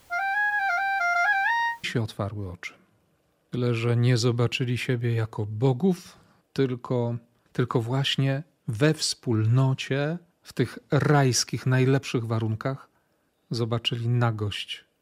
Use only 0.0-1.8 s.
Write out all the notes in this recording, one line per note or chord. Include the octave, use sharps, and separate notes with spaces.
F5
G5
G#5
G#5
G5
F5
G5
F5
F5
G#5
G5
A#5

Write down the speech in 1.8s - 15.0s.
się otwarły oczy. Tyle, że nie zobaczyli siebie jako bogów, tylko, tylko właśnie we wspólnocie, w tych rajskich, najlepszych warunkach, zobaczyli nagość.